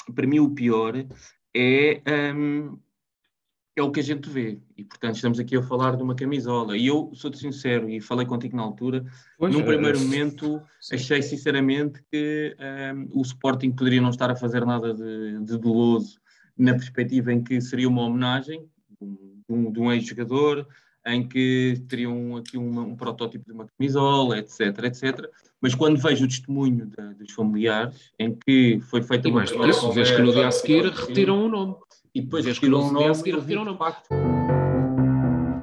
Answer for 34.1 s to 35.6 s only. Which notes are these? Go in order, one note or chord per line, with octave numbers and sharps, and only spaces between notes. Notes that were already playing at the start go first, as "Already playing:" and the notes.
Already playing: F#1 A4
E2
F#1
C3
C2
E2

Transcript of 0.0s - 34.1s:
para mim o pior é, um, é o que a gente vê. E, portanto, estamos aqui a falar de uma camisola. E eu sou-te sincero, e falei contigo na altura, pois num é, primeiro momento sim. achei sinceramente que um, o Sporting poderia não estar a fazer nada de, de doloso, na perspectiva em que seria uma homenagem de um, de um ex-jogador, em que teriam aqui uma, um protótipo de uma camisola, etc, etc. Mas quando vejo o testemunho de, dos familiares, em que foi feita e uma... mais do isso, vês que no dia a seguir retiram o nome. E depois vês retiram o nome, seguir, retiram o nome. Facto,